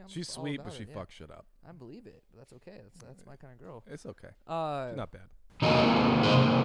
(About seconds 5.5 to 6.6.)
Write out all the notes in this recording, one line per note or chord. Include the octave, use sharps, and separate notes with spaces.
C3 D#3 A#3 D#4 F#4
G#4 C5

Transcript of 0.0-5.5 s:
I'm She's all sweet, about but she it, yeah. fucks shit up. I believe it. But that's okay. That's that's my kind of girl. It's okay. Uh, She's not bad.